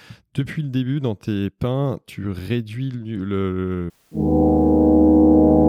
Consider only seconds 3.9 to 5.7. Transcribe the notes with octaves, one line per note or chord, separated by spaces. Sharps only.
D#2 D#3 G#3 B3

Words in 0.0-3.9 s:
depuis le début, dans tes pains, tu réduis le...